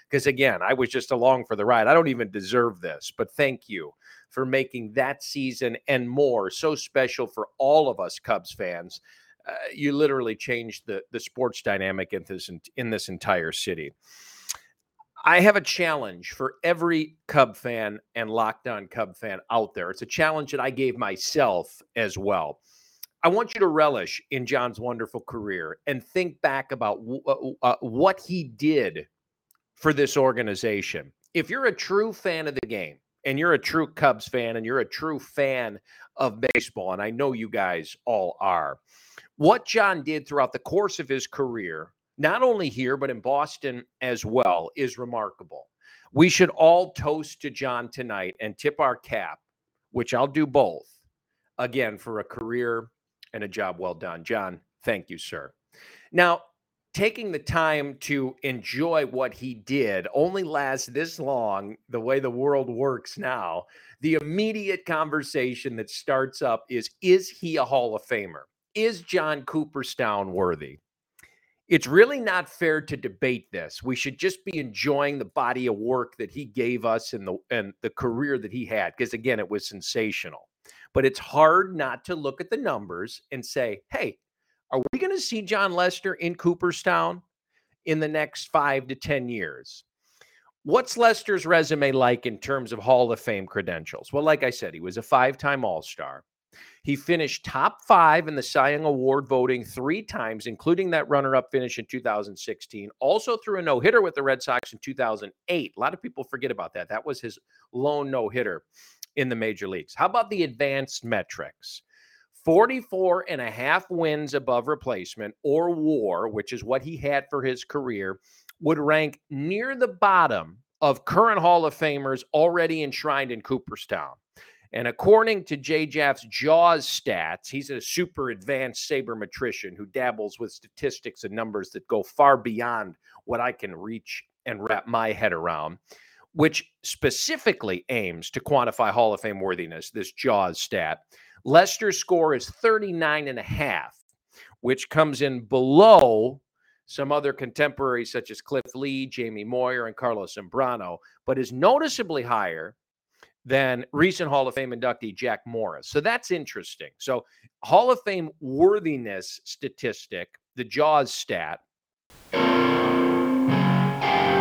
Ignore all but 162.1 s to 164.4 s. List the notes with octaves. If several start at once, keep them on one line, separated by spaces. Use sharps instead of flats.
C4 D4 F4 A4 A#4 C#5
C#3 F#3 G#4
F#2 G4 F5 G5 G#5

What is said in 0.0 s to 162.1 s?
Because again, I was just along for the ride. I don't even deserve this, but thank you for making that season and more so special for all of us Cubs fans uh, you literally changed the the sports dynamic in this in this entire city. I have a challenge for every Cub fan and Locked On Cub fan out there. It's a challenge that I gave myself as well. I want you to relish in John's wonderful career and think back about w- uh, uh, what he did for this organization. If you're a true fan of the game and you're a true Cubs fan and you're a true fan of baseball, and I know you guys all are, what John did throughout the course of his career, not only here, but in Boston as well, is remarkable. We should all toast to John tonight and tip our cap, which I'll do both, again, for a career and a job well done. John, thank you, sir. Now, taking the time to enjoy what he did only lasts this long the way the world works now the immediate conversation that starts up is is he a hall of famer is John Cooperstown worthy? It's really not fair to debate this. We should just be enjoying the body of work that he gave us and the and the career that he had because again it was sensational. But it's hard not to look at the numbers and say, "Hey, are we going to see Jon Lester in Cooperstown in the next 5 to 10 years?" What's Lester's resume like in terms of Hall of Fame credentials? Well, like I said, he was a five-time All-Star. He finished top five in the Cy Young Award voting three times, including that runner up finish in 2016. Also threw a no hitter with the Red Sox in 2008. A lot of people forget about that. That was his lone no hitter in the major leagues. How about the advanced metrics? 44 and a half wins above replacement or war, which is what he had for his career, would rank near the bottom of current Hall of Famers already enshrined in Cooperstown. And according to Jay Jaffe's JAWS stats, he's a super advanced sabermetrician who dabbles with statistics and numbers that go far beyond what I can reach and wrap my head around, which specifically aims to quantify Hall of Fame worthiness, this JAWS stat. Lester's score is 39 and a half, which comes in below some other contemporaries such as Cliff Lee, Jamie Moyer, and Carlos Zambrano, but is noticeably higher than recent Hall of Fame inductee Jack Morris. So that's interesting. So, Hall of Fame worthiness statistic, the JAWS stat,